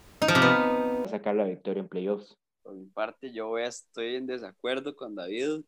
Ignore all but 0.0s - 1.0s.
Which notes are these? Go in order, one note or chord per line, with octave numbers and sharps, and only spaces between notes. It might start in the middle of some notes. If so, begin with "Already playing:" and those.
D#4
F3
C3
B3